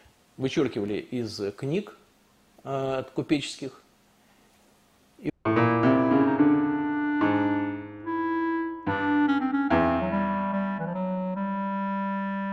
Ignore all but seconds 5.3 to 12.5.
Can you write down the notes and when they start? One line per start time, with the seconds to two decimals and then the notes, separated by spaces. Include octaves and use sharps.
5.45 A2
5.56 A#2 E4
5.83 C3
6.11 C#3
6.27 D#4
6.38 D3 D4
7.21 G#2
8.04 E4
8.87 G2 D4
9.28 C#4
9.41 C4
9.53 C#4
9.70 E2 C4
10.01 F#3
10.11 G3
10.53 G3
10.79 E3
10.87 F3
10.94 F#3
11.36 G3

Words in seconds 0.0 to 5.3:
вычеркивали из книг э, купеческих, и